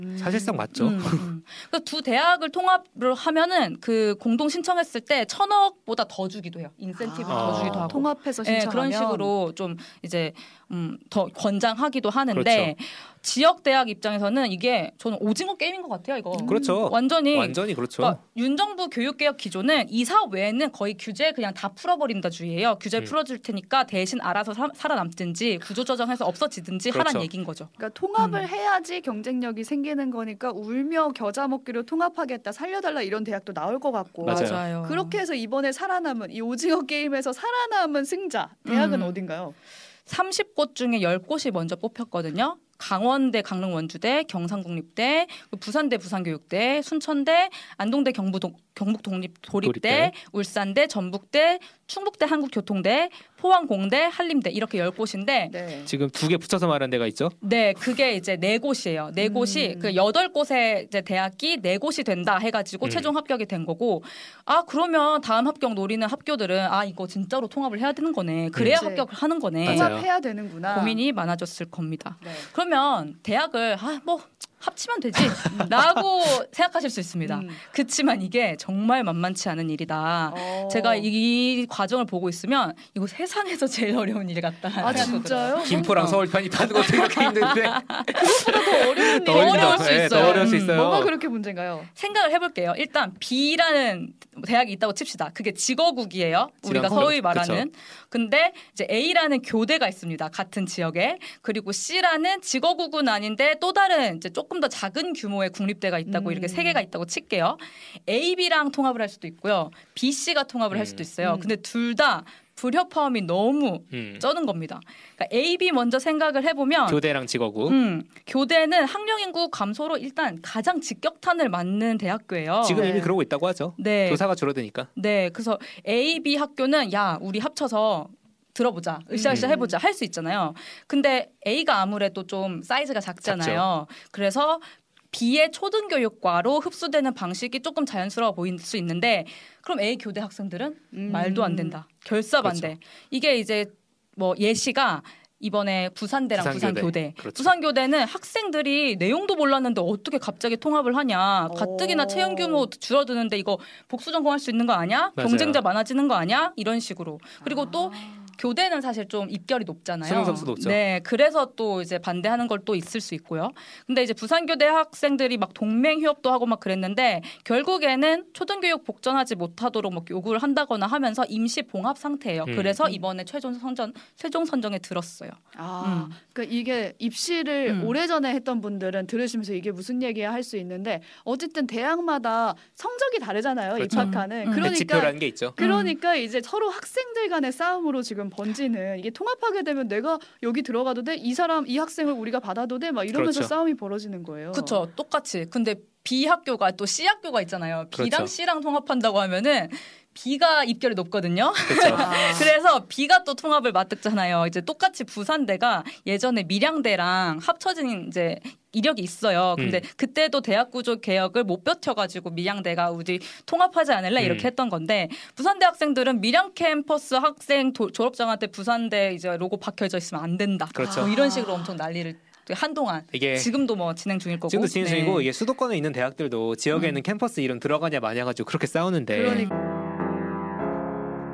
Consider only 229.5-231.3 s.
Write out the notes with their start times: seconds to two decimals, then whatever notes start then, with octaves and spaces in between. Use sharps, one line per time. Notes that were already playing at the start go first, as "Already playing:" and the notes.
Already playing: F2 E3 G3 E5
230.00 F2 E3 G3
230.59 C#2 C#3 F3 E5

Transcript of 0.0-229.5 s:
음. 사실상 맞죠. 음, 음. 그두 대학을 통합을 하면은 그 공동 신청했을 때 천억보다 더 주기도 해요. 인센티브를 아. 더 주기도 하고. 통합해서 네, 신청하면 그런 식으로 좀 이제 음, 더 권장하기도 하는데 그렇죠. 지역 대학 입장에서는 이게 저는 오징어 게임인 것 같아요. 이거 그렇죠. 완전히 완전히 그렇죠. 그러니까 윤 정부 교육개혁 기조는 이 사업 외에는 거의 규제 그냥 다 풀어버린다 주의예요. 규제 음. 풀어줄 테니까 대신 알아서 사- 살아남든지 구조조정해서 없어지든지 하란 그렇죠. 얘기인 거죠. 그러니까 통합을 음. 해야지 경쟁력이 생기는 거니까 울며 겨자 먹기로 통합하겠다 살려달라 이런 대학도 나올 것 같고 맞아요. 그렇게 해서 이번에 살아남은 이 오징어 게임에서 살아남은 승자 대학은 음. 어딘가요? 30곳 중에 10곳이 먼저 뽑혔거든요. 강원대 강릉 원주대, 경상국립대, 부산대 부산교육대, 순천대, 안동대 경부동, 경북 독립 도립대, 도립대. 울산대, 전북대, 충북대 한국교통대, 포항공대, 한림대 이렇게 10곳인데 네. 지금 두 개 붙여서 말하는 데가 있죠. 네, 그게 이제 네 곳이에요. 네 음. 곳이 그 여덟 곳의 이제 대학이 네 곳이 된다 해가지고 음. 최종 합격이 된 거고, 아 그러면 다음 합격 노리는 학교들은 아 이거 진짜로 통합을 해야 되는 거네. 그래야 그치. 합격을 하는 거네. 통합해야 되는구나. 고민이 많아졌을 겁니다. 네. 그러면 대학을 아뭐 합치면 되지 라고 생각하실 수 있습니다. 음. 그렇지만 이게 정말 만만치 않은 일이다. 어. 제가 이 과정을 보고 있으면 이거 세상에서 제일 어려운 일 같다. 아 진짜요? 김포랑 어. 서울 편입하는 것도 이렇게 힘든데 더 어려운 더 일. 어려울 어려울 수수 있어요. 더 어려울 수 음, 있어요. 뭐가 그렇게 문제인가요? 생각을 해볼게요. 일단 B라는 대학이 있다고 칩시다. 그게 직어국이에요. 우리가 서울 그쵸. 말하는. 근데 이제 A라는 교대가 있습니다. 같은 지역에. 그리고 C라는 직어국은 아닌데 또 다른 이제 조금 더 작은 규모의 국립대가 있다고 음. 이렇게 세 개가 있다고 칠게요. A, B랑 통합을 할 수도 있고요. B, C가 통합을 할 수도 있어요. 음. 근데 둘 다 불협화음이 너무 음. 쩌는 겁니다. 그러니까 A, B 먼저 생각을 해보면 교대랑 직어구 음, 교대는 학령 인구 감소로 일단 가장 직격탄을 맞는 대학교예요. 지금 네. 이미 그러고 있다고 하죠. 네, 교사가 줄어드니까. 네, 그래서 A, B 학교는 야 우리 합쳐서 들어보자, 으쌰으쌰 음. 해보자 할 수 있잖아요. 근데 A가 아무래도 좀 사이즈가 작잖아요. 그래서 B의 초등교육과로 흡수되는 방식이 조금 자연스러워 보일 수 있는데 그럼 A 교대 학생들은 음. 말도 안 된다. 결사반대. 이게 이제 뭐 예시가 이번에 부산대랑 부산교대. 부산교대. 그렇죠. 부산교대는 학생들이 내용도 몰랐는데 어떻게 갑자기 통합을 하냐. 가뜩이나 오. 채용 규모 줄어드는데 이거 복수 전공할 수 있는 거 아니야? 맞아요. 경쟁자 많아지는 거 아니야? 이런 식으로. 그리고 또 아. 교대는 사실 좀 입결이 높잖아요. 수능 점수 높죠. 네, 그래서 또 이제 반대하는 걸 또 있을 수 있고요. 근데 이제 부산교대 학생들이 막 동맹 휴업도 하고 막 그랬는데 결국에는 초등교육 복전하지 못하도록 막 요구를 한다거나 하면서 임시 봉합 상태예요. 음. 그래서 이번에 최종 선전 최종 선정에 들었어요. 아, 그러니까 이게 입시를 음. 오래전에 했던 분들은 들으시면서 이게 무슨 얘기야 할 수 있는데 어쨌든 대학마다 성적이 다르잖아요. 그렇죠. 입학하는. 음. 그러니까 배치표라는 게 있죠. 그러니까 이제 서로 학생들 간의 싸움으로 지금 번지는 이게 통합하게 되면 내가 여기 들어가도 돼? 이 사람 이 학생을 우리가 받아도 돼? 막 이러면서 그렇죠. 싸움이 벌어지는 거예요. 그렇죠. 똑같이. 근데 B 학교가 또 C 학교가 있잖아요. B랑 그렇죠. C랑 통합한다고 하면은 B가 입결이 높거든요. 그래서 B가 또 통합을 맞득잖아요. 이제 똑같이 부산대가 예전에 밀양대랑 합쳐진 이제 이력이 있어요. 근데 음. 그때도 대학 구조 개혁을 못 버텨가지고 밀양대가 우리 통합하지 않을래 이렇게 음. 했던 건데 부산대 학생들은 밀양 캠퍼스 학생 도- 졸업장한테 부산대 이제 로고 박혀져 있으면 안 된다. 그렇죠. 뭐 이런 식으로 엄청 난리를 한동안 이게 지금도 뭐 진행 중일 거고. 지금도 진행 중이고 네. 이게 수도권에 있는 대학들도 지역에는 캠퍼스 이름 들어가냐 마냐 가지고 그렇게 싸우는데 그러니까요.